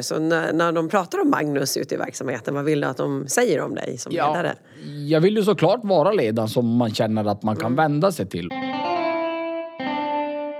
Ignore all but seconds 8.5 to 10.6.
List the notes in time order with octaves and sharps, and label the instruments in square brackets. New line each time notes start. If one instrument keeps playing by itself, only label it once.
[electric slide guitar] C4
C4
D4
F4
E4
C4
D4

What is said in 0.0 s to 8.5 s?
Så när, när de pratar om Magnus ute i verksamheten, vad vill du att de säger om dig som ledare? jag vill ju såklart vara ledaren som man känner att man kan vända sig till.